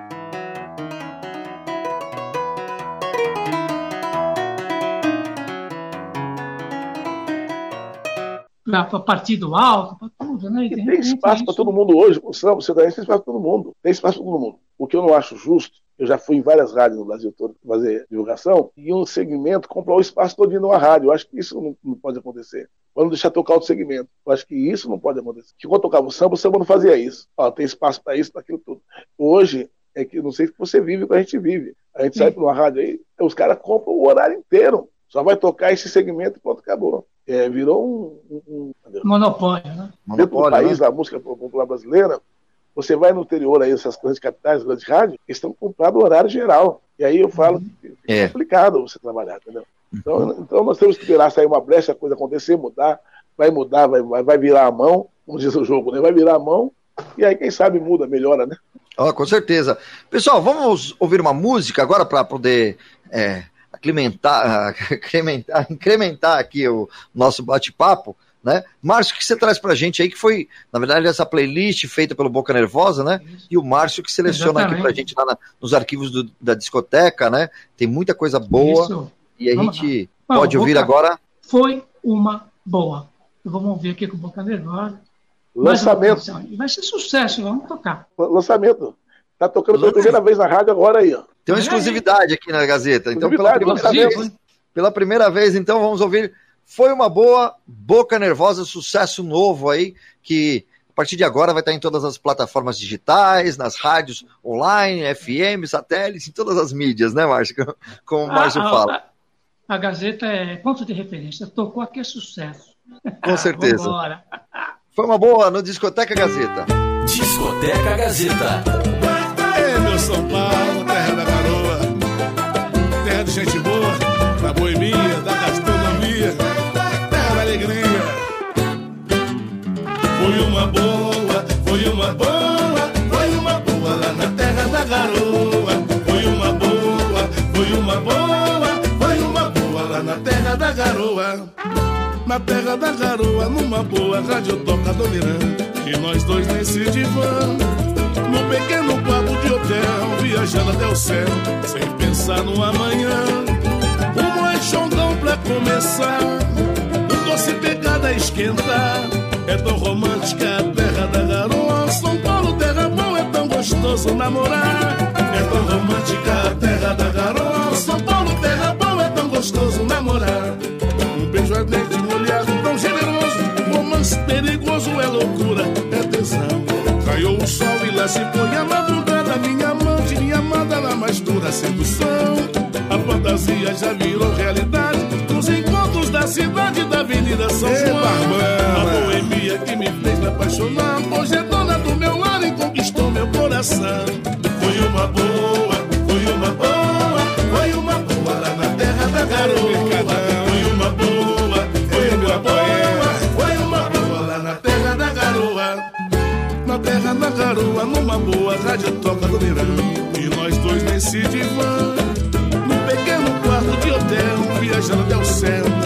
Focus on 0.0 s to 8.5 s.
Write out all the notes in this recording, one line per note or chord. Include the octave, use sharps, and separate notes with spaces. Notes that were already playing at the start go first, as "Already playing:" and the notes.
Already playing: G#2
E3
F#3
E2
D#3
D#4
E2 C#4
F#3
D#4
E2
F#3 E4
B4
E2
C#5
B2
C#5
E2 B4
F#3
B4
E2
F#3 C#5
B4
A#4
E2
G#4
D#3
E4
E2 D#4
F#3
E4
E2
A#2 F#4
F#3
E4
F#3
A#2 D#4
A#2
C#4
F#3
E3
F#2
C#3
F#2 B3
E3
C#4
F#2
D#4
A#2 E4
F#3 D#4
F#3 E4
A#2 C#5
A#2
D#5
F#3